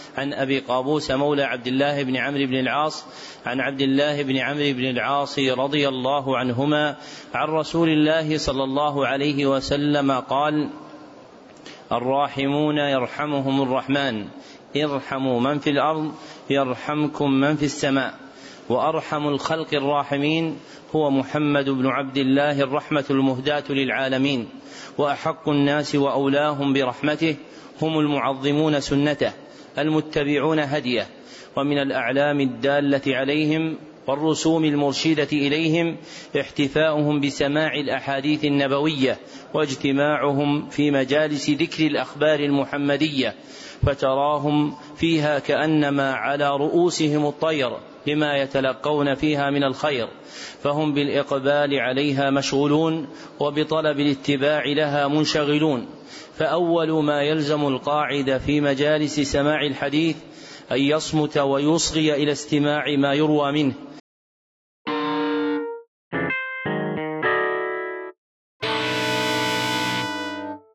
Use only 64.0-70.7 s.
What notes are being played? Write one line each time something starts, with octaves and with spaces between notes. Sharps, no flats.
D4 A#4 C6
F2 C#3 E3 D4
C5
D#3 F#3 G#3
D#3
E4 F#4 A4 D5 D#5
B1 G2 A3 D4 D#4 B4